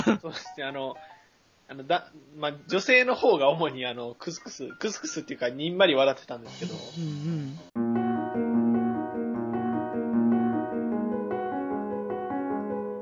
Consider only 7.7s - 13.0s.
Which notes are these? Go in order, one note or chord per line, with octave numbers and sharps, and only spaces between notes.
A#2
F#4
D#4
A#3
A#2
F#4
D#4
A#3
A#2
F#4
D#4
A#3
A#2
F#4
D#4
A#3
G#3
B4
F#4
C#4
G#3
B4
F#4
C#4
G#3
B4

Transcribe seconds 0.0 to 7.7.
そうですね、あの、あの、だ、まあ、女性の方が主にあの、クスクス、クスクスっていうか、にんまり笑ってたんですけど、うんうん。